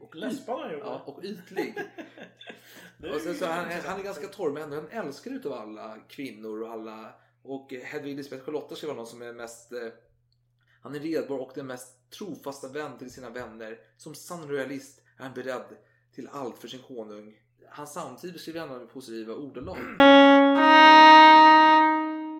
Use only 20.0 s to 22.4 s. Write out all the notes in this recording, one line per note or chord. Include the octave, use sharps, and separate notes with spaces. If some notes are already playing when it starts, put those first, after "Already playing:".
Already playing: C#4
D#4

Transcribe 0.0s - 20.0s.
Och Läspade han gjorde? Ja, och ytlig. Och sen så han, han är ganska torr men ändå en älskare utav alla kvinnor och alla. Och Hedvig Lisbeth Charlotta ska vara någon som är mest eh, han är redbar och den mest trofasta vän till sina vänner. Som sann royalist är han beredd till allt för sin konung. Han samtidigt beskriver honom i positiva ordalag.